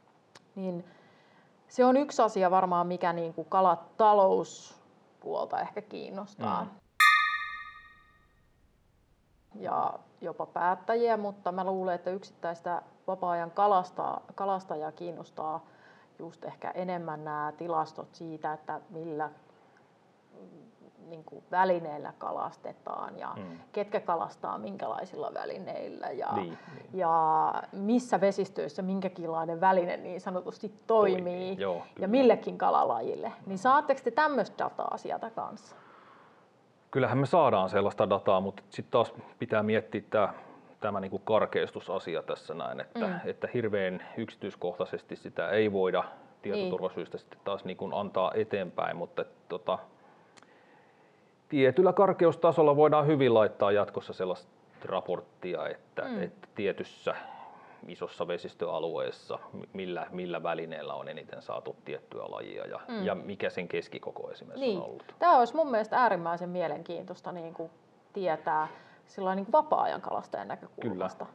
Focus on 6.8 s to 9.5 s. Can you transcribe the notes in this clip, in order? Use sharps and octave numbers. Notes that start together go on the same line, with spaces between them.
D6 D#6 A6 A#6 C7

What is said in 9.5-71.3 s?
ja jopa päättäjiä, mutta mä luulen, että yksittäistä vapaa-ajan kalasta, kalastajaa kiinnostaa just ehkä enemmän nämä tilastot siitä, että millä niin kuin välineillä kalastetaan ja mm. ketkä kalastaa minkälaisilla välineillä ja, niin, niin. ja missä vesistöissä minkäkinlainen väline niin sanotusti toimii, toimii. Joo, ja millekin kalalajille. Niin saatteko te tämmöistä dataa sieltä kanssa? Kyllähän me saadaan sellaista dataa, mutta sitten taas pitää miettiä tämä tämä niin kuin karkeistusasia tässä näin, että, mm. että hirveän yksityiskohtaisesti sitä ei voida tietoturvasyistä niin. sitten taas niin kuin antaa eteenpäin, mutta tota, tietyllä karkeustasolla voidaan hyvin laittaa jatkossa sellaista raporttia, että, mm. että tietyssä isossa vesistöalueessa, millä, millä välineellä on eniten saatu tiettyä lajia ja, mm. ja mikä sen keskikoko esimerkiksi niin. on ollut. Tämä olisi mun mielestä äärimmäisen mielenkiintoista niin kuin tietää sillä niin vapaa-ajan kalastajan näkökulmasta.